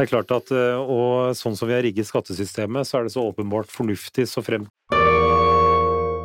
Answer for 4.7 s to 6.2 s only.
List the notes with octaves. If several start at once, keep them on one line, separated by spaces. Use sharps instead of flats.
E2 F3 A#4 D5 C#6